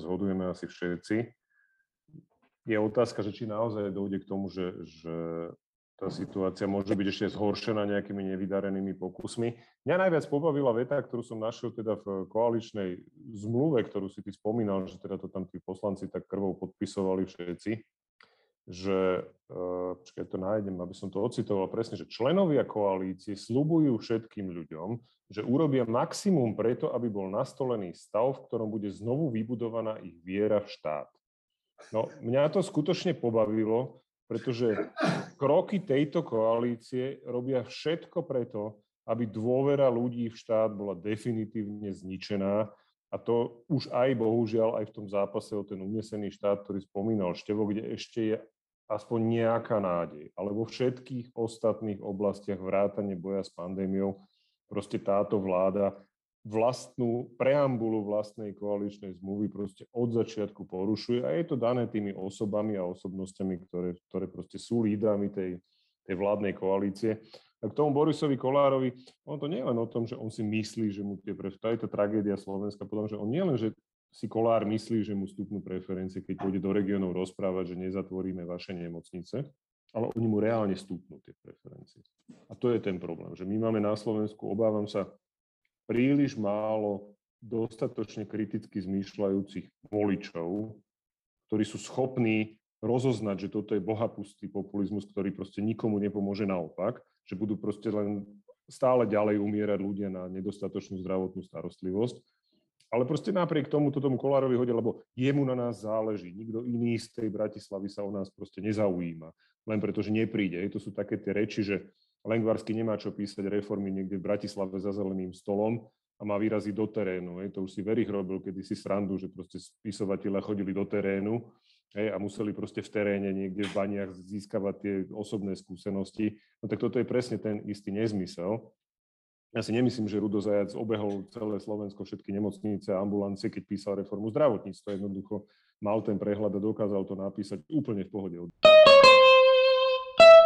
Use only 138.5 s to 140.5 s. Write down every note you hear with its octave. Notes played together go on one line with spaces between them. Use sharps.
D#5
C#5
C5
E5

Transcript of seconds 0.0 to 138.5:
zhodujeme asi všetci. Je otázka, že či naozaj dojde k tomu, že, že tá situácia môže byť ešte zhoršená nejakými nevydarenými pokusmi. Mňa najviac pobavila veta, ktorú som našiel teda v koaličnej zmluve, ktorú si ty spomínal, že teda to tam tí poslanci tak krvou podpisovali všetci že, eh, počkaj, to nájdem, aby som to ocitoval presne, že členovia koalície slubujú všetkým ľuďom, že urobia maximum preto, aby bol nastolený stav, v ktorom bude znovu vybudovaná ich viera v štát. No, mňa to skutočne pobavilo, pretože kroky tejto koalície robia všetko preto, aby dôvera ľudí v štát bola definitívne zničená a to už aj bohužiaľ aj v tom zápase o ten unesený štát, ktorý spomínal Števo, kde ešte je aspoň nejaká nádej. Ale vo všetkých ostatných oblastiach vrátane boja s pandémiou proste táto vláda vlastnú preambulu vlastnej koaličnej zmluvy proste od začiatku porušuje a je to dané tými osobami a osobnostiami, ktoré, ktoré proste sú lídrami tej, tej vládnej koalície. A k tomu Borisovi Kolárovi, on to nie len o tom, že on si myslí, že mu tie, to je to tragédia Slovenska, potom, že on nie len, že si Kolár myslí, že mu stupnú preferencie, keď pôjde do regiónov rozprávať, že nezatvoríme vaše nemocnice, ale oni mu reálne stúpnú tie preferencie. A to je ten problém, že my máme na Slovensku, obávam sa, príliš málo dostatočne kriticky zmýšľajúcich voličov, ktorí sú schopní rozoznať, že toto je bohapustý populizmus, ktorý proste nikomu nepomôže naopak, že budú proste len stále ďalej umierať ľudia na nedostatočnú zdravotnú starostlivosť. Ale proste napriek tomu to tomu Kolárovi hodil, lebo jemu na nás záleží. Nikto iný z tej Bratislavy sa o nás proste nezaujíma. Len preto, že nepríde. To sú také tie reči, že Lengvarsky nemá čo písať reformy niekde v Bratislave za zeleným stolom a má vyraziť do terénu. Hej. To už si Verich robil kedysi srandu, že proste spisovateľe chodili do terénu a museli proste v teréne niekde v baniach získavať tie osobné skúsenosti. No tak toto je presne ten istý nezmysel. Ja si nemyslím, že Rudo Zajac obehol celé Slovensko, všetky nemocnice a ambulancie, keď písal reformu zdravotníctva. Jednoducho mal ten prehľad a dokázal to napísať úplne v pohode od